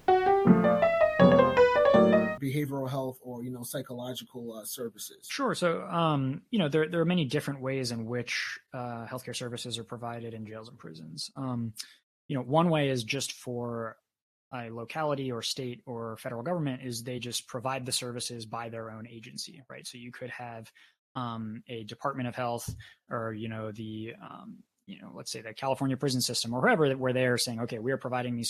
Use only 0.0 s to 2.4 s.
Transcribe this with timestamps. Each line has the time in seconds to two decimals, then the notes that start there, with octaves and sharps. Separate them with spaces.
0.08 F#4
0.26 G4
0.45 A#2 F3 A3
0.64 D5
0.82 E5
1.01 D#5
1.19 F2 C3 F3 G#3 B3 C#5
1.32 C#5
1.39 C5
1.57 B4
1.76 D5
1.85 C#5
1.94 A2 F#3 A#3 D5
2.13 D#5